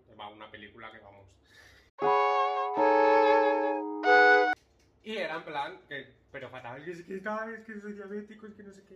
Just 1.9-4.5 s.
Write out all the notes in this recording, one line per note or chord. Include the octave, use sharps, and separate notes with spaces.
G#4 C#5 F#5 B5
D#4 A4 C#5 G#5
G#4 B4 F#5 F#6